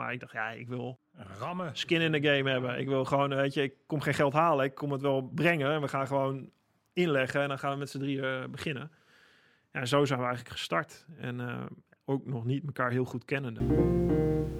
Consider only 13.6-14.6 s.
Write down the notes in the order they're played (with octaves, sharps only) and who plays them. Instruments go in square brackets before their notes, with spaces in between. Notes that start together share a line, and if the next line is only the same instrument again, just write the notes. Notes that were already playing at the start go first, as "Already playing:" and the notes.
Already playing: [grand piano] C2 A#2 G3 D4 F4
[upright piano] D#3
F3
D#3